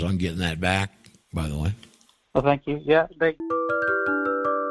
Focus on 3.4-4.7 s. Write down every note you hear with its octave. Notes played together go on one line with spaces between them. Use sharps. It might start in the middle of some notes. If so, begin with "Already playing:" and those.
Already playing: E4
B4 D6
D5 F6
G6
G4 F6
D4 F6
B4 E6
D5 D6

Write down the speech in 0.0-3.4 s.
on getting that back, by the way. Well, thank you. Yeah, they